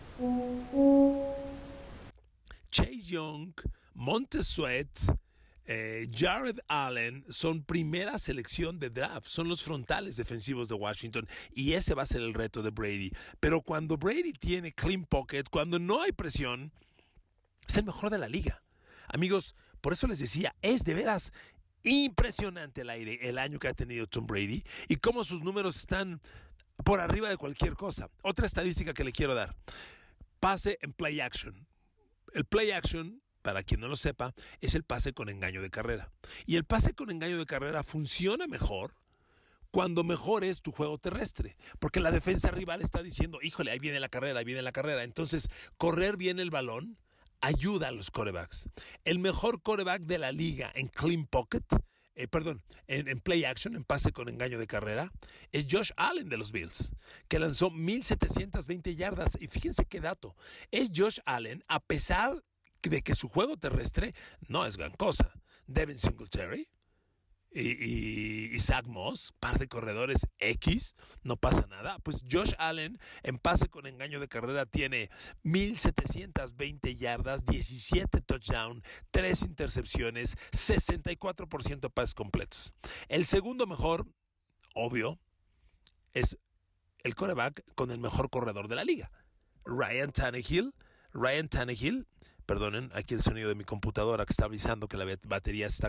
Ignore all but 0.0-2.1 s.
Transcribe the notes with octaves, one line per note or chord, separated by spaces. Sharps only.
B3
C#4